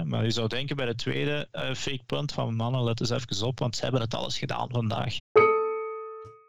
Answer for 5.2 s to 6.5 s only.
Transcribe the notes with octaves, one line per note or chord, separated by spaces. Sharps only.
A4 D#6 C#7